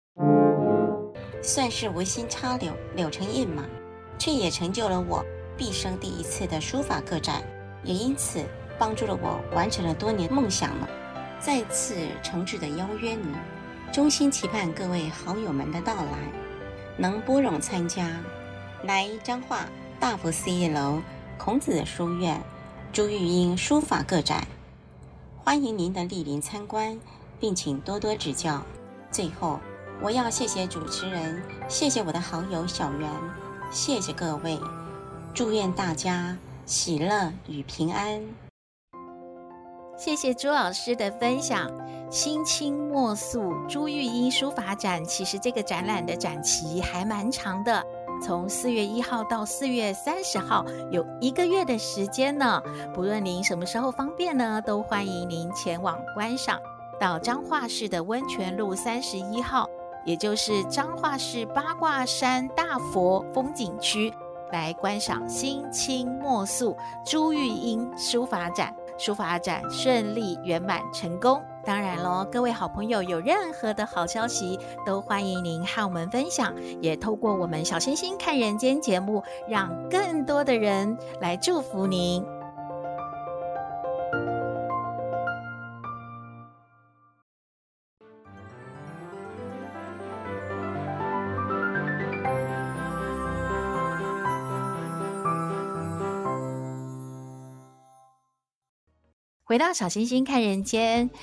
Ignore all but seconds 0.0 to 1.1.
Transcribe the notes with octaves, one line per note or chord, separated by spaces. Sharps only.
D3 F3 G#3
A1 G#2 F3 G#3